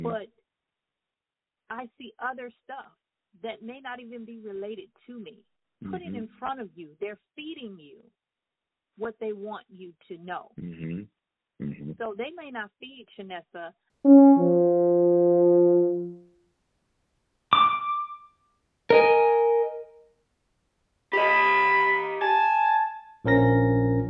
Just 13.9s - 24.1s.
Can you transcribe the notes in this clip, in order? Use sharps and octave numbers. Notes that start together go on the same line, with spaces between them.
C#4
F3
D6
A#4 D#5 G#5
G4 D#5 B5
G#5 A5
A#1 F3 C#4 A#4 A#6